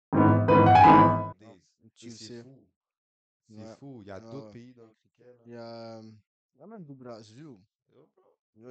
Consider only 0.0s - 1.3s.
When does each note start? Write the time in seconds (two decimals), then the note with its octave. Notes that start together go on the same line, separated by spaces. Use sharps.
0.13 G#1 G#2 E3 B3
0.48 G#1 G#2 E3 B3 B4
0.66 F#5
0.75 G#5
0.84 G#1 G#2 E3 B3 B5